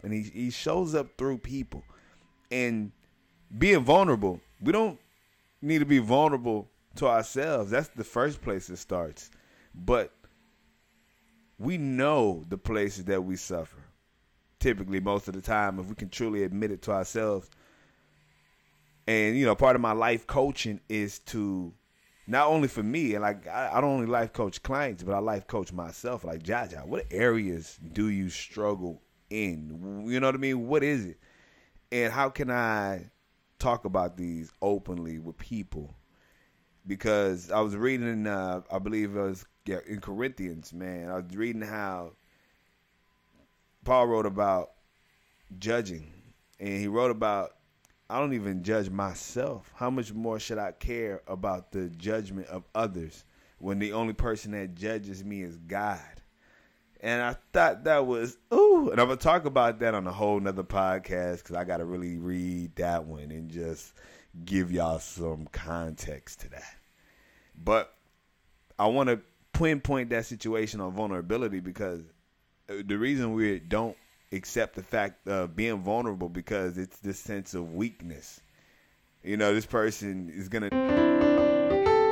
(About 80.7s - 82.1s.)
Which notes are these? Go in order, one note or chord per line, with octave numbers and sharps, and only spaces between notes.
C4
D4
E4
D4
D4
G4
A4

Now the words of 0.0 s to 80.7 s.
and he he shows up through people. And being vulnerable, we don't need to be vulnerable to ourselves. That's the first place it starts. But we know the places that we suffer typically most of the time if we can truly admit it to ourselves. And you know part of my life coaching is to not only for me and like I, I don't only life coach clients but i life coach myself. Like jaja what areas do you struggle in? You know what i mean? What is it? And how can i talk about these openly with people? Because i was reading uh, i believe it was yeah, in corinthians man. I was reading how Paul wrote about judging, and he wrote about I don't even judge myself. How much more should I care about the judgment of others? when the only person that judges me is God. And I thought that was ooh, and I'm gonna talk about that on a whole nother podcast because I gotta really read that one and just give y'all some context to that. But I want to pinpoint that situation on vulnerability because the reason we don't accept the fact of being vulnerable because it's this sense of weakness. You know, this person is gonna